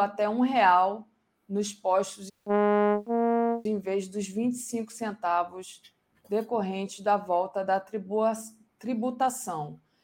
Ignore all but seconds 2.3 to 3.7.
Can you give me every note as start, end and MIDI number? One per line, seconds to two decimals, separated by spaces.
2.49 2.95 56
3.08 3.55 58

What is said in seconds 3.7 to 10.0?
em vez dos 25 centavos decorrentes da volta da tributação.